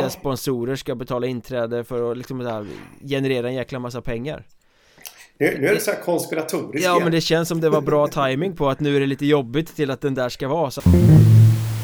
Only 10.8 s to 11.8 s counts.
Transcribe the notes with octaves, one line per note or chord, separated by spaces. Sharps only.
F2
F3
A2
D#3
A2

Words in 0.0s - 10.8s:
Där sponsorer ska betala inträde för att liksom här, generera en jäkla massa pengar. Nu, nu är det så här konspiratoriskt Ja men det känns som det var bra timing på att nu är det lite jobbigt till att den där ska vara så